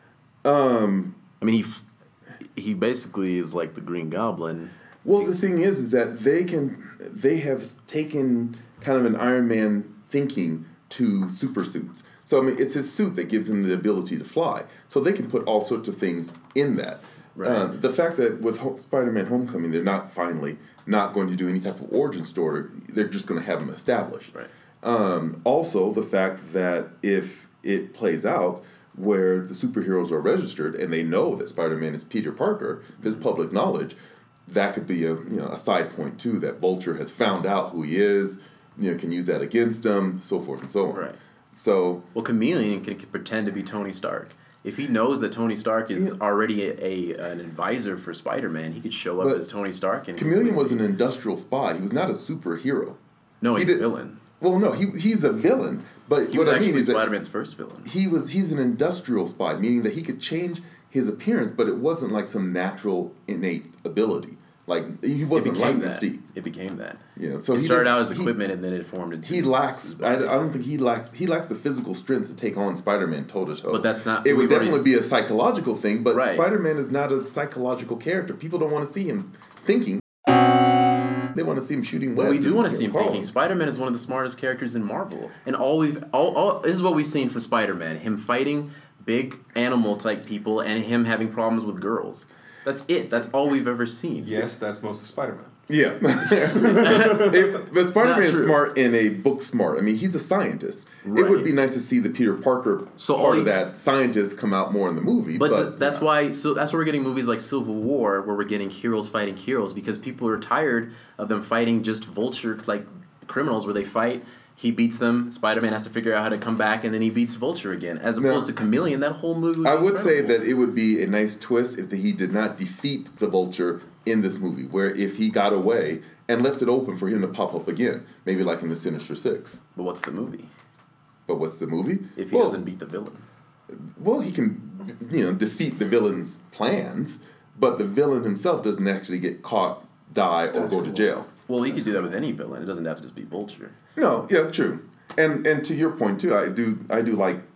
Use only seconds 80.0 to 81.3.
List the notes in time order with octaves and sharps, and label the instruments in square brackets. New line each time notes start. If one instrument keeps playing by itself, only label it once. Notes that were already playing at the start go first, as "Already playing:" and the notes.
[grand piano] B2 C4 C#4 [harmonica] F#5